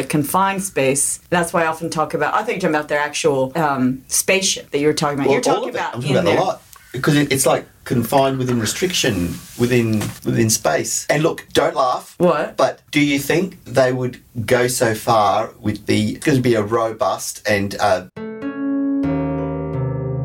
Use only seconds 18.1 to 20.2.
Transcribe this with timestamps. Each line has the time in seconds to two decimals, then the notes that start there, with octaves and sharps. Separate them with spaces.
18.16 A3
18.42 C#4
19.03 D#2
19.38 B4
19.73 C3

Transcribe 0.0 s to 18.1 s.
confined space. That's why I often talk about. I think you're talking about their actual um, spaceship that you were talking about. Well, you're talking about I'm talking about a lot because it, it's like confined within restriction within within space. And look, don't laugh. What? But do you think they would go so far with the? It's going to be a robust and uh,